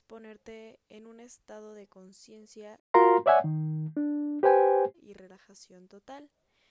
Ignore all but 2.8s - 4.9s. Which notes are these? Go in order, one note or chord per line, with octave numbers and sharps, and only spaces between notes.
F4 F#4 A#4 F5 A#5 C6
C#5 D5 E5 F#5 G#5
D#3
D4
G4 B4 C5 G5 G#5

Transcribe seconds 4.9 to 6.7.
y relajación total.